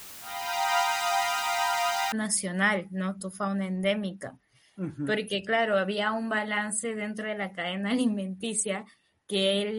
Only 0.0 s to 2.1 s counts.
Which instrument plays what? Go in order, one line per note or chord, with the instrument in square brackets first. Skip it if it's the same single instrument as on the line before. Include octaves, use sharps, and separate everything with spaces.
[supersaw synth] F5 G5 A#5 B5 D#6